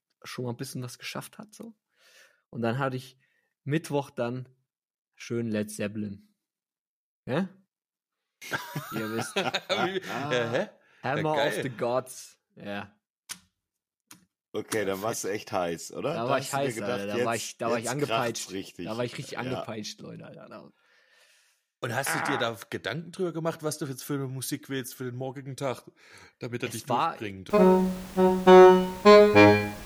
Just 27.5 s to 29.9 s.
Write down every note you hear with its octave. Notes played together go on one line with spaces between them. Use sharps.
G#3
F#3
F#3
F#3
G#3
G#2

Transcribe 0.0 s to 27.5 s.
schon mal ein bisschen was geschafft hat, so. Und dann hatte ich Mittwoch dann schön Led Zeppelin. Ja? Ihr wisst. Ah. äh, hä? Hammer Ja, of the Gods. Ja. Okay, dann warst du echt heiß, oder? Da war ich heiß, Alter. Da war jetzt- ich, da war ich angepeitscht. Richtig. Da war ich richtig Ja. angepeitscht, Leute, Alter. Und hast du dir da Gedanken drüber gemacht, was du jetzt für eine Musik willst für den morgigen Tag, damit er Es dich war- durchbringt?